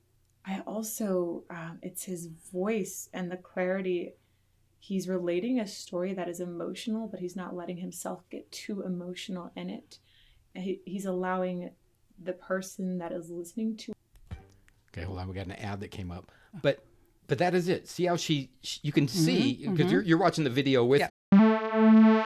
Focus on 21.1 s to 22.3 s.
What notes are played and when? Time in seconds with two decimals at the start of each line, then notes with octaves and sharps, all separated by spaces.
21.32 G3
21.39 A3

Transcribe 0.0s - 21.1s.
I also um, it's his voice and the clarity. He's relating a story that is emotional, but he's not letting himself get too emotional in it. And he, he's allowing the person that is listening to Okay, hold on. We got an ad that came up, but but that is it. See how she, she you can see because you're you're watching the video with Yep,